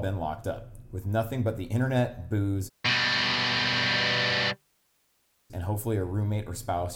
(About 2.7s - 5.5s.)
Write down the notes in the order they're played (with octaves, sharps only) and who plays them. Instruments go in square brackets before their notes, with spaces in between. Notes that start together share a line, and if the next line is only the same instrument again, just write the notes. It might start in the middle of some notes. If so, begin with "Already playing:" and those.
[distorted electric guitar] B2 G3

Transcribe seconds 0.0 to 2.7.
been locked up with nothing but the internet, booze,